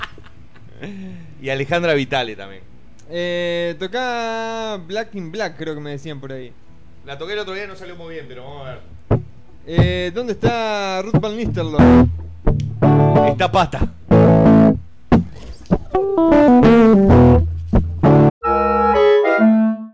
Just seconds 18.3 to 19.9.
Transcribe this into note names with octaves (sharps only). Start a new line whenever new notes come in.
C#2 A#4 G#5 E6
G#4 A4 C#5 B5
E4 G4 B4 D#5 F5
A3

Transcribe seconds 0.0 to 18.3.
y Alejandra Vitale también. Eh, toca Black in Black, creo que me decían por ahí. La toqué el otro día y no salió muy bien, pero vamos a ver. Eh, ¿Dónde está Ruth Van Nistelrooy? Esta pata.